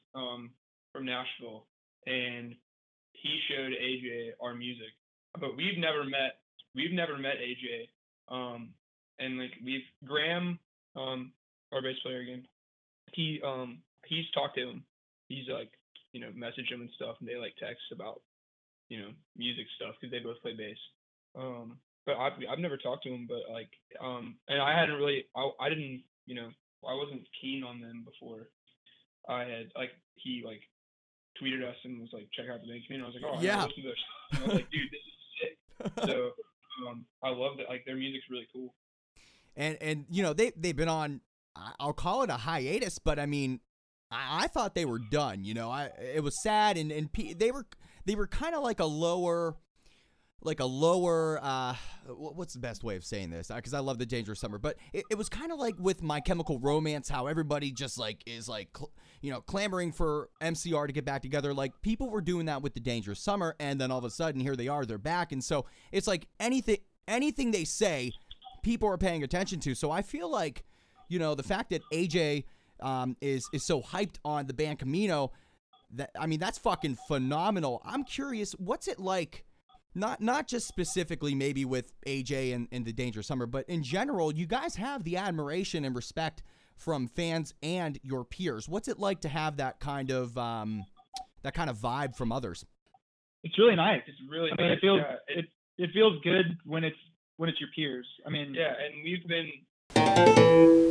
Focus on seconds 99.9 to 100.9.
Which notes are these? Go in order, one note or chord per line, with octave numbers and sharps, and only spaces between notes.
D#3
G3
F3
A4
E3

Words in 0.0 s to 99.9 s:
um, from Nashville, and he showed AJ our music, but we've never met. We've never met AJ, um, and like we've Graham, um, our bass player again. He um he's talked to him. He's like you know message him and stuff, and they like text about you know music stuff because they both play bass. But I've I've never talked to him, but like um, and I hadn't really I I didn't you know I wasn't keen on them before. I had like he like tweeted us and was like check out the band Camino. I was like oh Yeah. yeah. listen to I was like dude this is sick. So um, I love that like their music's really cool. and and you know they they've been on I- I'll call it a hiatus, but I mean I, I thought they were done. You know, I it was sad and and pe- they were they were kind of like a lower like a lower uh what's the best way of saying this? Because i love the dangerous summer but it, it was kind of like with my chemical romance how everybody just like is like cl- you know clamoring for mcr to get back together. Like people were doing that with the dangerous summer and then all of a sudden here they are they're back. And so it's like anything anything they say people are paying attention to. So i feel like you know the fact that aj um, is is so hyped on the band camino that i mean that's fucking phenomenal. I'm curious what's it like not not just specifically maybe with AJ and, and the Dangerous Summer, but in general, you guys have the admiration and respect from fans and your peers. What's it like to have that kind of um, that kind of vibe from others? It's really nice. It's really I mean, nice. it feels yeah, it it feels good when it's when it's your peers. I mean, Yeah, and we've been,